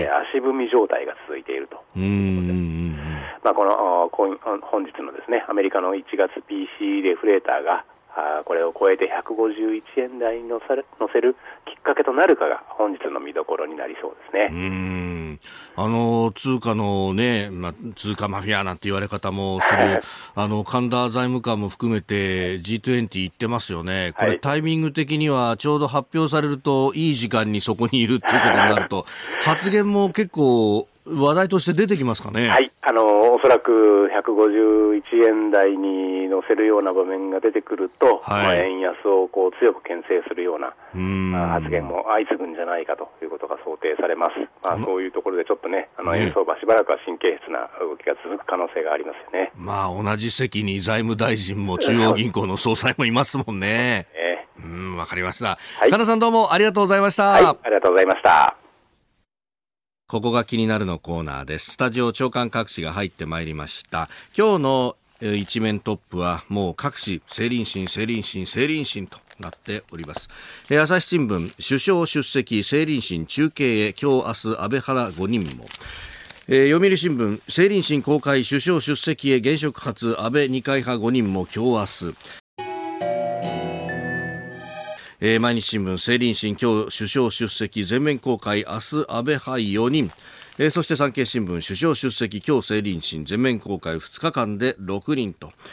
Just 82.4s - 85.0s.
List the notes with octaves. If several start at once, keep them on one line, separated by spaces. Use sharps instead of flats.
E4 F#4 G#5
B2 F3 D5 F5
F2 E3 F#4
A6
D#5 G5 G#5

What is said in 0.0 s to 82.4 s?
えー足踏み状態が続いていると。まあ、この本日のですねアメリカの1月 PC レフレーターが あーこれを超えて151円台に乗せる きっかけとなるかが本日の見どころになりそうですね。うーん。あの通貨のね、まあ、通貨マフィアなんて言われ方もする、あの神田財務官も含めて G20 行ってますよね、これ、はい。タイミング的にはちょうど発表されると、いい時間にそこにいるっていうことになると、発言も結構、話題として出てきますかね。はい、あのおそらく151円台に乗せるような場面が出てくると、はいまあ円安をこう強く牽制するようなう発言も相次ぐんじゃないかということが想定されます。まあ、そういうところでちょっとね、あのね円相場しばらくは神経質な動きが続く可能性がありますよね。まあ、同じ席に財務大臣も中央銀行の総裁もいますもんね。えうん、わかりました。はい神田さんどうもありがとうございました。ーはい、ありがとうございました。ここが気になるのコーナーです。スタジオ長官各紙が入ってまいりました。今日の一面トップはもう各紙、政倫審、政倫審、政倫審となっております。朝日新聞、首相出席、政倫審中継へ、今日明日安倍原5人も。えー読売新聞、政倫審公開、首相出席へ現職初、安倍二階派5人も今日明日。